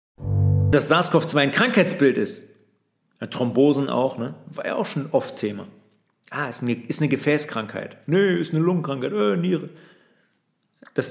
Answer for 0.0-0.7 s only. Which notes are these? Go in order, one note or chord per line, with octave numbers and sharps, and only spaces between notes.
G1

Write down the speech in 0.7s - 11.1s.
dass SARS-CoV-2 ein Krankheitsbild ist, Thrombosen auch, ne? war ja auch schon oft Thema. Ah, ist eine, ist eine Gefäßkrankheit. Nö, ist eine Lungenkrankheit, äh, Niere. Das,